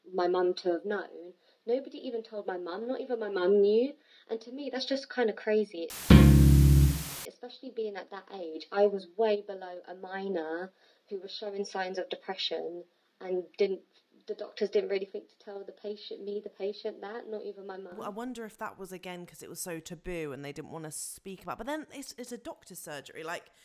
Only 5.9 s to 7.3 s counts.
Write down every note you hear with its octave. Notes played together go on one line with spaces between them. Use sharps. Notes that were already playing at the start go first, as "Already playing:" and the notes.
C#2 D#3 F3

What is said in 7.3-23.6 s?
especially being at that age. I was way below a minor who was showing signs of depression and didn't the doctors didn't really think to tell the patient, me, the patient, that, not even my mum. I wonder if that was again because it was so taboo and they didn't want to speak about. But then it's it's a doctor's surgery. Like